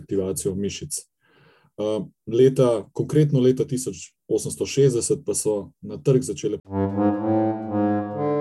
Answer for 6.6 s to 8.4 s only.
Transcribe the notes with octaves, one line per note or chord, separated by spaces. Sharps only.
G2
G#2
A2
G#2
D3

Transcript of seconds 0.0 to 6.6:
aktivacijo mišic. Uh, Leta, konkretno leta 1860 pa so na trg začele